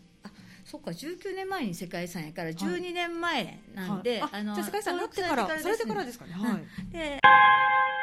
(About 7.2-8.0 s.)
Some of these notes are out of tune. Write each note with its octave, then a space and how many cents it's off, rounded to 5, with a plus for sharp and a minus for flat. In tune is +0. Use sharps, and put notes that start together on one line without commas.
C5 +0 G#5 +0